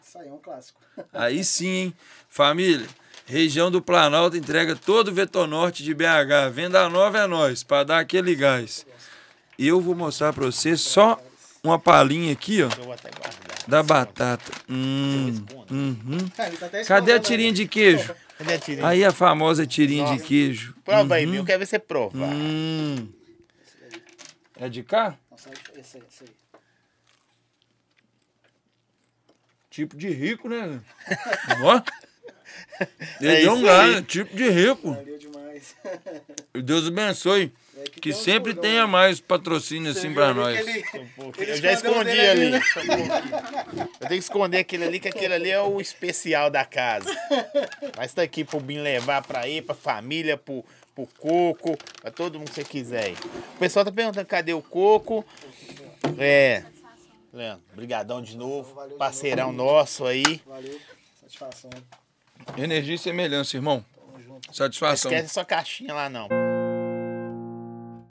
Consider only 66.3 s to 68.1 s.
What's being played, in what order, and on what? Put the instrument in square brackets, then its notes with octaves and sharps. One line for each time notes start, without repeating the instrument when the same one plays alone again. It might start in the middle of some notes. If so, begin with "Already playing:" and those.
Already playing: [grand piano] A#2 F3 C5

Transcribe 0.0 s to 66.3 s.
Isso aí é um clássico. Aí sim, hein? Família, região do Planalto entrega todo o vetor norte de BH. Venda nova é nós, para dar aquele gás. E eu vou mostrar para você só uma palhinha aqui, ó, da batata. Hum, uhum. Tá Cadê a tirinha de queijo? Cadê a tirinha? Aí a famosa tirinha de queijo. Prova aí, Bill. Eu quero ver você provar. Hum. É de cá? Esse aí, esse aí. Tipo de rico, né? Ó. Ele É deu um aí. tipo de rico. Valeu demais. Deus abençoe. É Que um sempre tenha mais patrocínio Você assim pra ali nós. que ele- ele Eu já escondi dele ali. né? Eu tenho que esconder aquele ali, que aquele ali é o especial da casa. Mas tá aqui pro Bim levar pra ir, pra família, pro, pro Coco, pra todo mundo que você quiser aí. O pessoal tá perguntando cadê o Coco. É. Leandro, brigadão de novo. Valeu de Parceirão nosso aí. Valeu. Satisfação. Energia e semelhança, irmão. Tamo junto. Não Satisfação. esquece sua caixinha lá não.